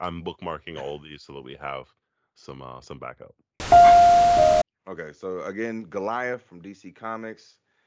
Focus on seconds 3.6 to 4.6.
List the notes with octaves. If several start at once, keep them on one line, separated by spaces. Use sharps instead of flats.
F5
D#5